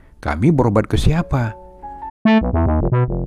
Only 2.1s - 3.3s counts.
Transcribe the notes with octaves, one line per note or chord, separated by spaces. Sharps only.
A3
B1
E2
D#2
F1
B2
F1